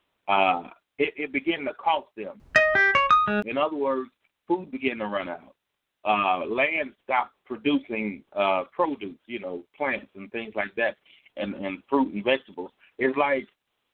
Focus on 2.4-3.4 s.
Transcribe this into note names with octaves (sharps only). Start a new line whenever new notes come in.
D#5
G4
C#5
D#6
G#3